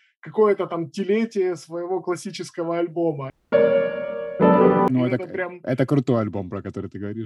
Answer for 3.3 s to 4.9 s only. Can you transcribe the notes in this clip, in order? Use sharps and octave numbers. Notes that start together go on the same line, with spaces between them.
A#4 C#5 D5
F#3 B3 A4 D5
B3 G4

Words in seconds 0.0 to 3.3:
какое-то там телетие своего классического альбома.